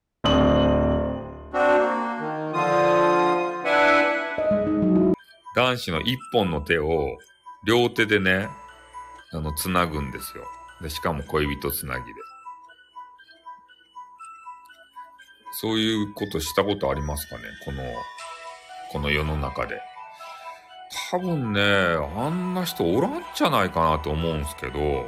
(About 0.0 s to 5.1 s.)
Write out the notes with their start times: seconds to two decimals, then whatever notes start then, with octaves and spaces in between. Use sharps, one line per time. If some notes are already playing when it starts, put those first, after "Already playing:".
0.24 D1 C4 D4 D#6 F#7
1.54 C4 D4 F#4
1.78 A#3
2.19 D#3
2.53 D3 F3 F4 D#6
3.65 D4 E4 B4 E5 F#5 G#5
4.38 D#5
4.51 G#3
4.67 D#4
4.82 F#3
4.95 E4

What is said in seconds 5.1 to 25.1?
男子の一本の手を両手でね、あの、つなぐんですよ。で、しかも恋人つなぎで。そういうことしたことありますかね？この、この世の中で。多分ね、あんな人おらんじゃないかなと思うんすけど、